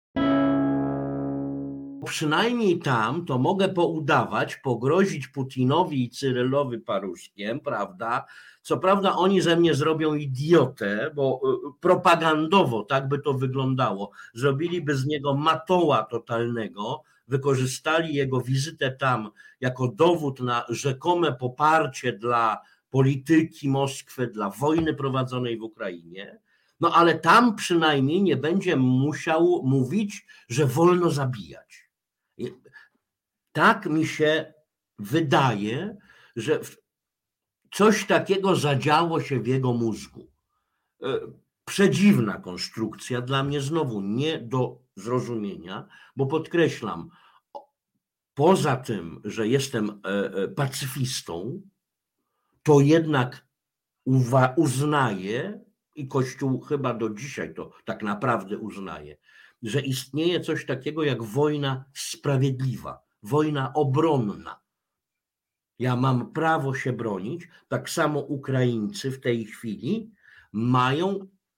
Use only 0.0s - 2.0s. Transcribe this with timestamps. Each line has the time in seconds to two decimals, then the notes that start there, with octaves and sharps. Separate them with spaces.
0.16 C#2 C#4 E4